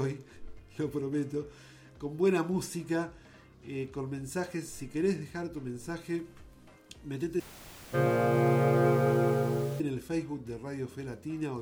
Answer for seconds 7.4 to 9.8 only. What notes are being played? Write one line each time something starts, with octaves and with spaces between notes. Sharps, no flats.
A#2 C#3 F3 C#4 G#4